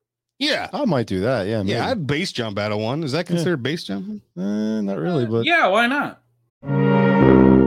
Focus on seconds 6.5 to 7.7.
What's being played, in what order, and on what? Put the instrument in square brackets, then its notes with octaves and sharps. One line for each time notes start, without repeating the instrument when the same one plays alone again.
[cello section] C#3 G3 A#4
[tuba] C2